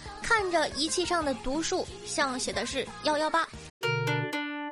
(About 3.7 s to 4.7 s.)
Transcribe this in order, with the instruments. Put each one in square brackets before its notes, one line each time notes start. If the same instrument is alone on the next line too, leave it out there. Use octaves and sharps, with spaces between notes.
[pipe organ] B2 D3 [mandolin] A#4
[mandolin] D4
D4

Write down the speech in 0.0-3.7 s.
看着仪器上的读数像写的是幺幺八，